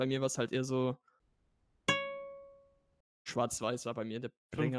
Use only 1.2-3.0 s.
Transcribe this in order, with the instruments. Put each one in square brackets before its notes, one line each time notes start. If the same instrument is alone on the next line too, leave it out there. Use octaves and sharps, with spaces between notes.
[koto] C#5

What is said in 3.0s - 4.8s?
schwarz-weiß, war bei mir der Bringer.